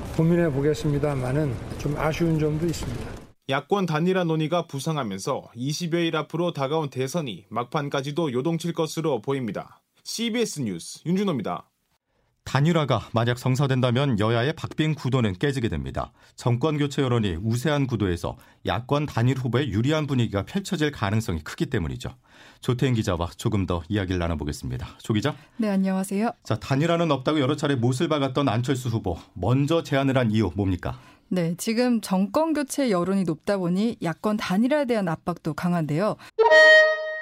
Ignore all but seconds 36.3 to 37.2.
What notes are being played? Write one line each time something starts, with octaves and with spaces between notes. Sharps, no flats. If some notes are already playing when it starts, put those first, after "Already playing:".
A4
A#5
D#5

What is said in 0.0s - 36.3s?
고민해 보겠습니다만은 좀 아쉬운 점도 있습니다. 야권 단일화 논의가 부상하면서 20여일 앞으로 다가온 대선이 막판까지도 요동칠 것으로 보입니다. CBS 뉴스 윤준호입니다. 단일화가 만약 성사된다면 여야의 박빙 구도는 깨지게 됩니다. 정권 교체 여론이 우세한 구도에서 야권 단일 후보의 유리한 분위기가 펼쳐질 가능성이 크기 때문이죠. 조태인 기자와 조금 더 이야기를 나눠보겠습니다. 조 기자. 네, 안녕하세요. 자, 단일화는 없다고 여러 차례 못을 박았던 안철수 후보. 먼저 제안을 한 이유 뭡니까? 네, 지금 정권 교체 여론이 높다 보니 야권 단일화에 대한 압박도 강한데요.